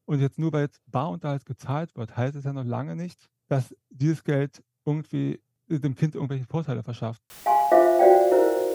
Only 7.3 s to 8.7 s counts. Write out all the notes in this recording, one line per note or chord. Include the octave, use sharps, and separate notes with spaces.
F5 G#5 C6
F4 C5 E5 F5 D6
F#4 C5 D5 F5 G5
E4 A#4 C5